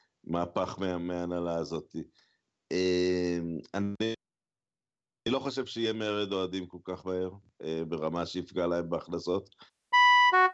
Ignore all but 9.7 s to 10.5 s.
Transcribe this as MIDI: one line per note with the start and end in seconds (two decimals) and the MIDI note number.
9.93 10.29 83
10.33 10.46 66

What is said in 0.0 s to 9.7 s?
מהפך מההנהלה הזאת. אה, אני אני לא חושב שיהיה מרד אוהדים כל כך מהר, אה, ברמה שיפגע להם בהכנסות.